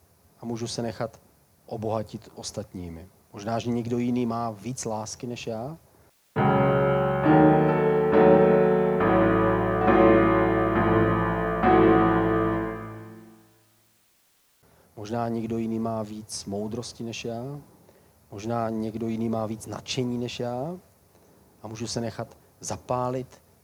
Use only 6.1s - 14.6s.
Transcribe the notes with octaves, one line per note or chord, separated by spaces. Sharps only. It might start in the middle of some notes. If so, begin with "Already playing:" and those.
C#2 C#3 F#3
D#2 D#3 F#3 A3
A4
D#2 D#3 F#3 A3
A1 A2 F#3
F#4
A1 A2 F#3 F4
A1 A2 F3
A1 A2 F3 F#4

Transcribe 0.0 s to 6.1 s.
a můžu se nechat obohatit ostatními. Možná, že někdo jiný má víc lásky než já,